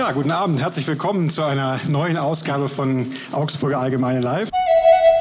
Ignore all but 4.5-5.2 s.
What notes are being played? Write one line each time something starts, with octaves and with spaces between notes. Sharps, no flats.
F#5
E5
E5
F#5
E5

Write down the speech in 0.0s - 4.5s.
Ja, guten Abend. Herzlich willkommen zu einer neuen Ausgabe von Augsburger Allgemeine Live.